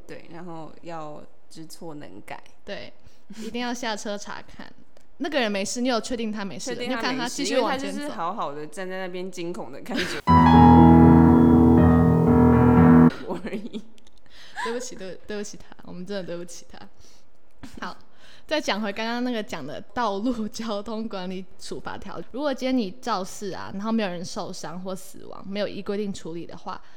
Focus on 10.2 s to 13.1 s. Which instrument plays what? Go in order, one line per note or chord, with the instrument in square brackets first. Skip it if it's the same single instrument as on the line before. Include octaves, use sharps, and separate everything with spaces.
[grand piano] E2 B5
A#5
G#5
E1 A#5
E3
C#3
E2
E1
E2 D#5
E1
E1
B2
E2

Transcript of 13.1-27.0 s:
我而已。对不起，对对不起他，我们真的对不起他。好，再讲回刚刚那个讲的道路 交通管理处罚条，如果今天你肇事啊，然后没有人受伤或死亡，没有依规定处理的话，